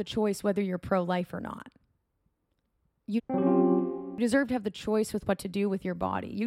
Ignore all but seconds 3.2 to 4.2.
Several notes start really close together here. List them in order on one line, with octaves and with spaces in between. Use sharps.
C4 F#3 G4 C#4 F4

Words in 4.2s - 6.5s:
deserve to have the choice with what to do with your body. You